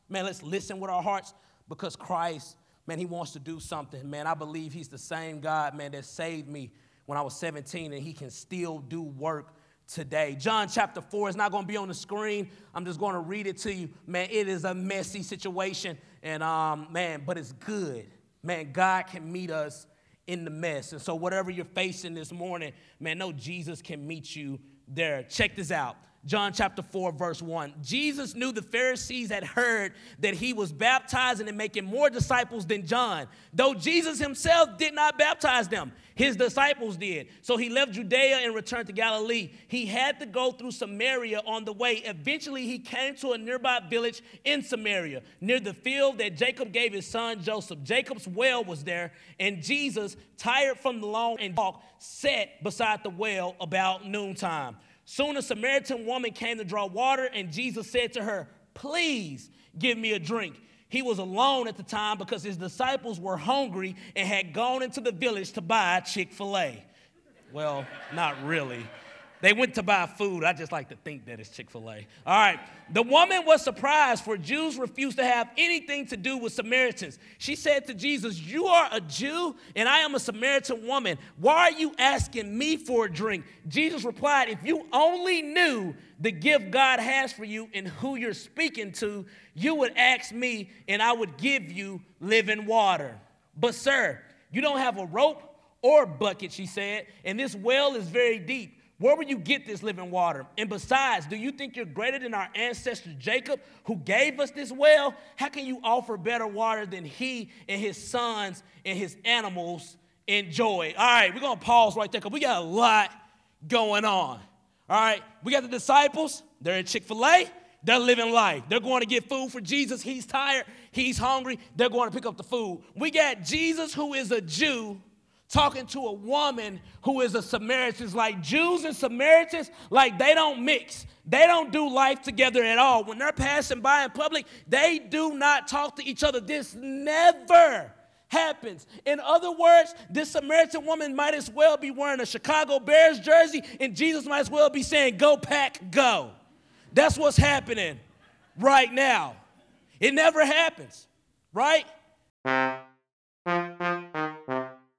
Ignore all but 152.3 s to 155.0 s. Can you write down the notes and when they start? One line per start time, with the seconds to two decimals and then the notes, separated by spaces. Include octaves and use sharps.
152.45 C3
153.46 F3
153.80 F3
154.14 D#3
154.48 C3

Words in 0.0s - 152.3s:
Man, let's listen with our hearts because Christ, man, he wants to do something. Man, I believe he's the same God, man, that saved me when I was 17 and he can still do work today. John chapter 4 is not going to be on the screen. I'm just going to read it to you. Man, it is a messy situation and um man, but it's good. Man, God can meet us in the mess. And so, whatever you're facing this morning, man, know Jesus can meet you there. Check this out. John chapter 4, verse 1. Jesus knew the Pharisees had heard that he was baptizing and making more disciples than John, though Jesus himself did not baptize them. His disciples did. So he left Judea and returned to Galilee. He had to go through Samaria on the way. Eventually, he came to a nearby village in Samaria, near the field that Jacob gave his son Joseph. Jacob's well was there, and Jesus, tired from the long and walk, sat beside the well about noontime. Soon a Samaritan woman came to draw water, and Jesus said to her, Please give me a drink. He was alone at the time because his disciples were hungry and had gone into the village to buy Chick fil A. Well, not really. They went to buy food. I just like to think that it's Chick fil A. All right. The woman was surprised, for Jews refused to have anything to do with Samaritans. She said to Jesus, You are a Jew, and I am a Samaritan woman. Why are you asking me for a drink? Jesus replied, If you only knew the gift God has for you and who you're speaking to, you would ask me, and I would give you living water. But, sir, you don't have a rope or a bucket, she said, and this well is very deep. Where will you get this living water? And besides, do you think you're greater than our ancestor Jacob, who gave us this well? How can you offer better water than he and his sons and his animals enjoy? All right, we're going to pause right there because we got a lot going on. All right, we got the disciples, they're at Chick fil A. they're living life. They're going to get food for Jesus. He's tired, he's hungry. They're going to pick up the food. We got Jesus, who is a Jew, talking to a woman who is a Samaritan. It's Like Jews and Samaritans, like they don't mix. They don't do life together at all. When they're passing by in public, they do not talk to each other. This never happens. In other words, this Samaritan woman might as well be wearing a Chicago Bears jersey, and Jesus might as well be saying, Go, pack, go. That's what's happening right now. It never happens, right?